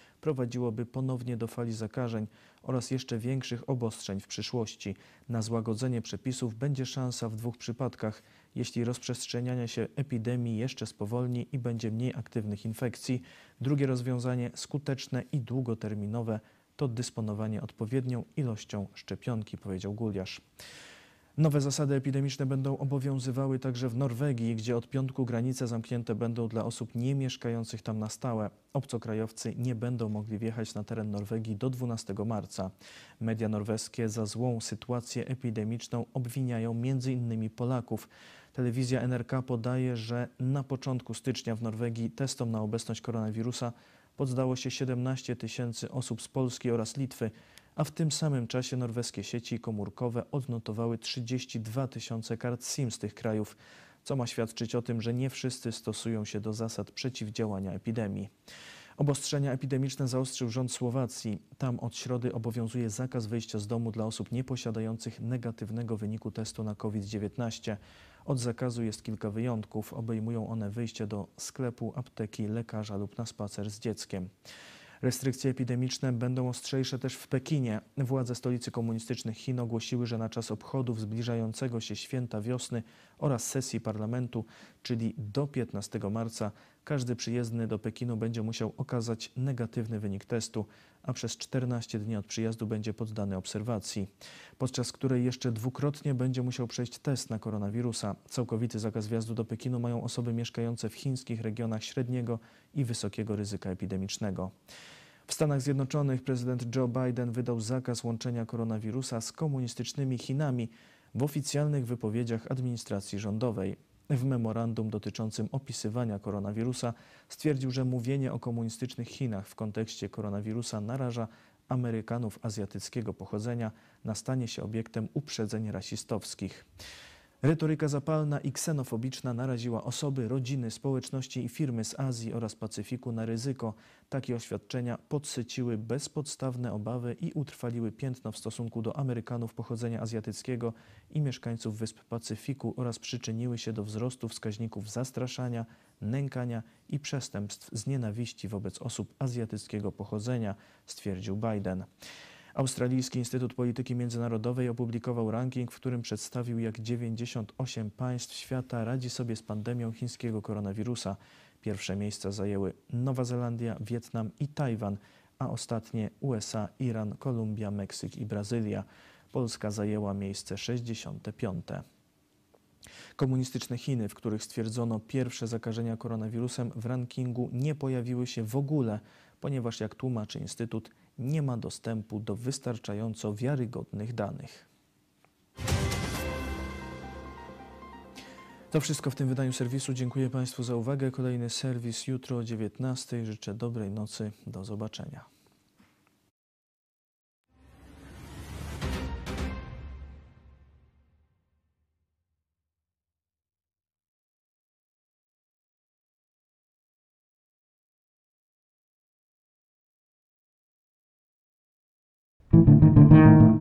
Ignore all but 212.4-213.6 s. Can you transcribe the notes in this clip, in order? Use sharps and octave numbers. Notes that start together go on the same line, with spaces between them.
A2 E3
A2 D3
A2 D#3
A2 D3
A2 D#3
A2
A2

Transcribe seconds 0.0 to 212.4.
prowadziłoby ponownie do fali zakażeń oraz jeszcze większych obostrzeń w przyszłości. Na złagodzenie przepisów będzie szansa w dwóch przypadkach– jeśli rozprzestrzeniania się epidemii jeszcze spowolni i będzie mniej aktywnych infekcji. Drugie rozwiązanie, skuteczne i długoterminowe, to dysponowanie odpowiednią ilością szczepionki, powiedział Guliasz. Nowe zasady epidemiczne będą obowiązywały także w Norwegii, gdzie od piątku granice zamknięte będą dla osób nie mieszkających tam na stałe. Obcokrajowcy nie będą mogli wjechać na teren Norwegii do 12 marca. Media norweskie za złą sytuację epidemiczną obwiniają m.in. Polaków. Telewizja NRK podaje, że na początku stycznia w Norwegii testom na obecność koronawirusa poddało się 17 tysięcy osób z Polski oraz Litwy, a w tym samym czasie norweskie sieci komórkowe odnotowały 32 tysiące kart SIM z tych krajów, co ma świadczyć o tym, że nie wszyscy stosują się do zasad przeciwdziałania epidemii. Obostrzenia epidemiczne zaostrzył rząd Słowacji. Tam od środy obowiązuje zakaz wyjścia z domu dla osób nieposiadających negatywnego wyniku testu na COVID-19. Od zakazu jest kilka wyjątków. Obejmują one wyjście do sklepu, apteki, lekarza lub na spacer z dzieckiem. Restrykcje epidemiczne będą ostrzejsze też w Pekinie. Władze stolicy komunistycznych Chin ogłosiły, że na czas obchodów zbliżającego się święta wiosny oraz sesji parlamentu, czyli do 15 marca, każdy przyjezdny do Pekinu będzie musiał okazać negatywny wynik testu, a przez 14 dni od przyjazdu będzie poddany obserwacji, podczas której jeszcze dwukrotnie będzie musiał przejść test na koronawirusa. Całkowity zakaz wjazdu do Pekinu mają osoby mieszkające w chińskich regionach średniego i wysokiego ryzyka epidemicznego. W Stanach Zjednoczonych prezydent Joe Biden wydał zakaz łączenia koronawirusa z komunistycznymi Chinami w oficjalnych wypowiedziach administracji rządowej. W memorandum dotyczącym opisywania koronawirusa stwierdził, że mówienie o komunistycznych Chinach w kontekście koronawirusa naraża Amerykanów azjatyckiego pochodzenia na stanie się obiektem uprzedzeń rasistowskich. Retoryka zapalna i ksenofobiczna naraziła osoby, rodziny, społeczności i firmy z Azji oraz Pacyfiku na ryzyko. Takie oświadczenia podsyciły bezpodstawne obawy i utrwaliły piętno w stosunku do Amerykanów pochodzenia azjatyckiego i mieszkańców wysp Pacyfiku oraz przyczyniły się do wzrostu wskaźników zastraszania, nękania i przestępstw z nienawiści wobec osób azjatyckiego pochodzenia, stwierdził Biden. Australijski Instytut Polityki Międzynarodowej opublikował ranking, w którym przedstawił, jak 98 państw świata radzi sobie z pandemią chińskiego koronawirusa. Pierwsze miejsca zajęły Nowa Zelandia, Wietnam i Tajwan, a ostatnie USA, Iran, Kolumbia, Meksyk i Brazylia. Polska zajęła miejsce 65. Komunistyczne Chiny, w których stwierdzono pierwsze zakażenia koronawirusem w rankingu, nie pojawiły się w ogóle, ponieważ, jak tłumaczy Instytut, nie ma dostępu do wystarczająco wiarygodnych danych. To wszystko w tym wydaniu serwisu. Dziękuję Państwu za uwagę. Kolejny serwis jutro o 19. Życzę dobrej nocy. Do zobaczenia.